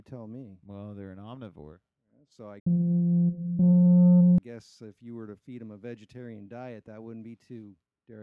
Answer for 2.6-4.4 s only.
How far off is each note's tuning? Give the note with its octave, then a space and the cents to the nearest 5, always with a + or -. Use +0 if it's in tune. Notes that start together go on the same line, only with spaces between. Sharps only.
F3 -15
F3 +35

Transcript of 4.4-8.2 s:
guess if you were to feed them a vegetarian diet, that wouldn't be too, dare